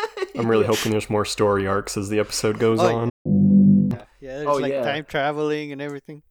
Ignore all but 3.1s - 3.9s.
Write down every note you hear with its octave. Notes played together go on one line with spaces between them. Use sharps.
G1
G1